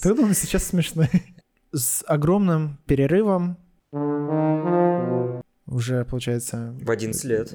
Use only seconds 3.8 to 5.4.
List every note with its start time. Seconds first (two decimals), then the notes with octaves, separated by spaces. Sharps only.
3.93 D3
4.28 D#3
4.63 F3
4.98 B2